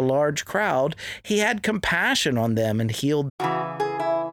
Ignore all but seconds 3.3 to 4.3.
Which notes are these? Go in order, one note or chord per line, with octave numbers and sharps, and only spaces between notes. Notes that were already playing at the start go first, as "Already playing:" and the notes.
E2 C#3 E3 F#4
G#4
E4